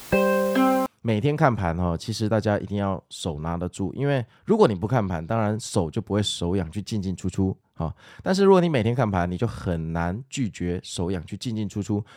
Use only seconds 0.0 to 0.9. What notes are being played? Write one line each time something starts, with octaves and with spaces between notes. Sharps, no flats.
G3 C5
C4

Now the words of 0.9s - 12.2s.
每天看盘哦，其实大家一定要手拿得住，因为如果你不看盘，当然手就不会手痒去进进出出。好，但是如果你每天看盘，你就很难拒绝手痒去进进出出。